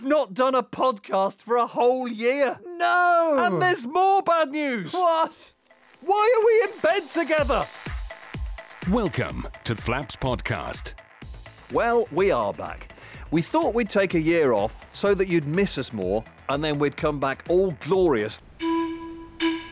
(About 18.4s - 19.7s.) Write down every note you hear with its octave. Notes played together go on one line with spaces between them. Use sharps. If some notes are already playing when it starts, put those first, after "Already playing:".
E4
E4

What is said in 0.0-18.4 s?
not done a podcast for a whole year. No! And there's more bad news. What? Why are we in bed together? Welcome to Flaps Podcast. Well, we are back. We thought we'd take a year off so that you'd miss us more, and then we'd come back all glorious